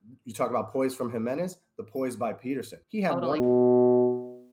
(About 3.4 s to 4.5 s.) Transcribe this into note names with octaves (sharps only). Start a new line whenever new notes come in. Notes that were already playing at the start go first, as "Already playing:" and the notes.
Already playing: B2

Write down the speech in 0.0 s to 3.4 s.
you talk about poise from Gimenez, the poise by Peterson. He had Totally.